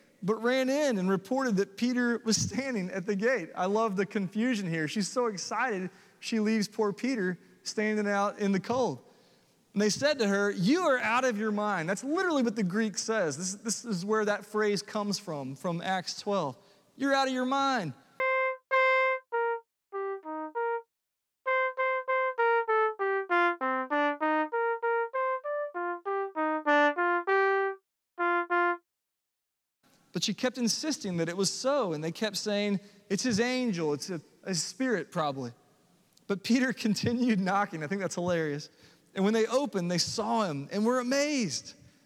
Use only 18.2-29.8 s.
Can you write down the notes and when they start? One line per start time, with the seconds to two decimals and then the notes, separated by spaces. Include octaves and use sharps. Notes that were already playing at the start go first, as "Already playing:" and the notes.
Already playing: C5
18.72 C5
19.33 A#4
19.93 G4
20.25 D#4
20.55 A#4
21.47 C5
21.78 C5
22.08 C5
22.39 A#4
22.69 A4
23.00 G4
23.31 F4
23.61 C4
23.91 D4
24.21 D#4
24.53 A#4
24.83 A#4
25.14 C5
25.45 D5
25.75 F4
26.05 G4
26.36 D#4
26.67 D4
26.97 F4
27.28 G4
28.19 F4
28.50 F4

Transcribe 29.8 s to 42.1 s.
But she kept insisting that it was so, and they kept saying, It's his angel, it's a, a spirit, probably. But Peter continued knocking. I think that's hilarious. And when they opened, they saw him and were amazed.